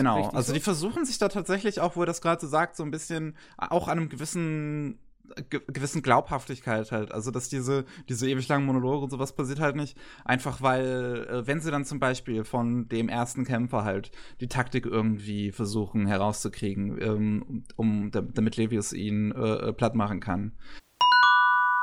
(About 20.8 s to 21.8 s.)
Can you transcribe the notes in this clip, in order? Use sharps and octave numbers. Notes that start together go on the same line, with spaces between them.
B5
F#6
D6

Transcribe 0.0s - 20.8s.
Genau, also so? die versuchen sich da tatsächlich auch, wo er das gerade so sagt, so ein bisschen auch an einem gewissen gewissen Glaubhaftigkeit halt. Also, dass diese, diese ewig langen Monologe und sowas passiert halt nicht. Einfach weil, äh, wenn sie dann zum Beispiel von dem ersten Kämpfer halt die Taktik irgendwie versuchen herauszukriegen, ähm, um, damit Levius ihn äh, äh, platt machen kann,